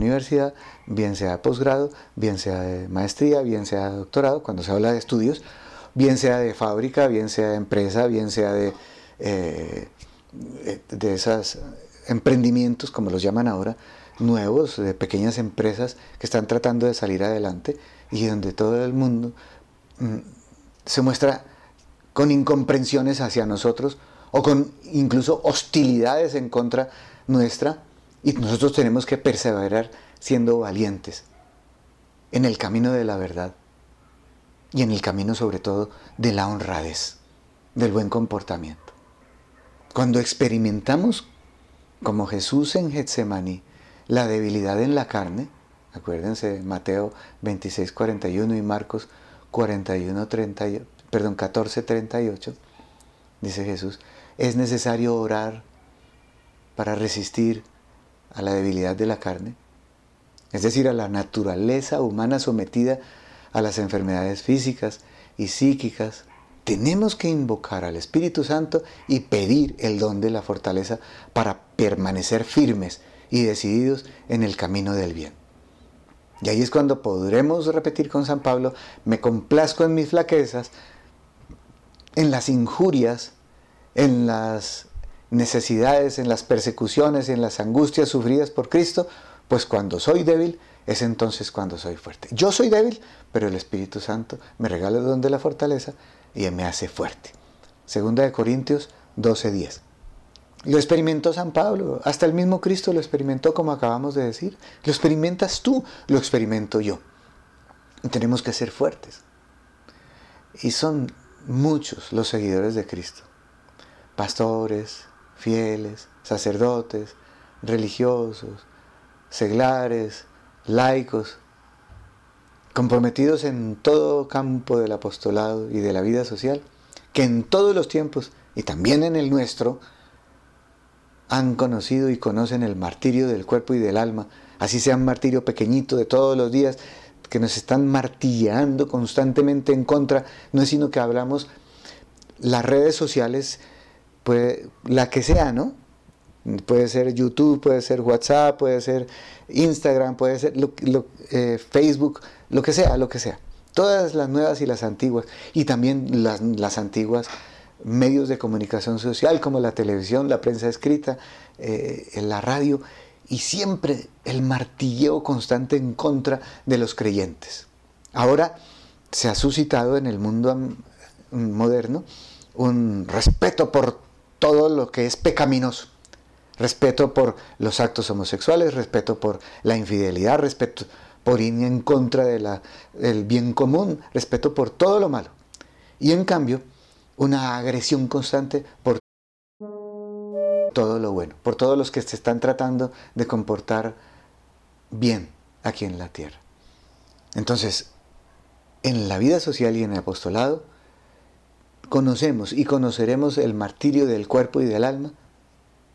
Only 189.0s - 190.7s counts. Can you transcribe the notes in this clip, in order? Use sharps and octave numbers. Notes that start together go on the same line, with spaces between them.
G#3
D5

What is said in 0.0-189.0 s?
universidad, bien sea de posgrado, bien sea de maestría, bien sea de doctorado, cuando se habla de estudios, bien sea de fábrica, bien sea de empresa, bien sea de, eh, de esos emprendimientos, como los llaman ahora, nuevos, de pequeñas empresas que están tratando de salir adelante y donde todo el mundo mm, se muestra con incomprensiones hacia nosotros o con incluso hostilidades en contra nuestra y nosotros tenemos que perseverar siendo valientes en el camino de la verdad y en el camino sobre todo de la honradez, del buen comportamiento. Cuando experimentamos como Jesús en Getsemaní la debilidad en la carne, acuérdense Mateo 26, 41 y Marcos 41, 30, perdón, 14, 38, dice Jesús, es necesario orar para resistir a la debilidad de la carne, es decir, a la naturaleza humana sometida a las enfermedades físicas y psíquicas. Tenemos que invocar al Espíritu Santo y pedir el don de la fortaleza para permanecer firmes y decididos en el camino del bien. Y ahí es cuando podremos repetir con San Pablo, me complazco en mis flaquezas, en las injurias, en las necesidades, en las persecuciones, en las angustias sufridas por Cristo, pues cuando soy débil es entonces cuando soy fuerte. Yo soy débil, pero el Espíritu Santo me regala el don de la fortaleza y me hace fuerte. Segunda de Corintios 12:10. Lo experimentó San Pablo, hasta el mismo Cristo lo experimentó como acabamos de decir. Lo experimentas tú, lo experimento yo. tenemos que ser fuertes. Y son muchos los seguidores de Cristo. Pastores, fieles, sacerdotes, religiosos, seglares, laicos, comprometidos en todo campo del apostolado y de la vida social, que en todos los tiempos y también en el nuestro, han conocido y conocen el martirio del cuerpo y del alma, así sea un martirio pequeñito de todos los días, que nos están martillando constantemente en contra, no es sino que hablamos las redes sociales, pues la que sea, ¿no? Puede ser YouTube, puede ser WhatsApp, puede ser Instagram, puede ser eh, Facebook, lo que sea, lo que sea. Todas las nuevas y las antiguas, y también las, las antiguas medios de comunicación social como la televisión, la prensa escrita, eh, la radio, y siempre el martilleo constante en contra de los creyentes. Ahora se ha suscitado en el mundo moderno un respeto por todo lo que es pecaminoso, respeto por los actos homosexuales, respeto por la infidelidad, respeto por ir en contra del bien común, respeto por todo lo malo. Y en cambio, una agresión constante por